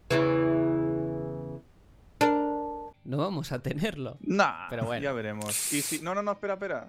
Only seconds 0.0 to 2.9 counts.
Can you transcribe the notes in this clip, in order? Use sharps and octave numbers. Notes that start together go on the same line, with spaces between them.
E2 C#3 E3
D4 A#4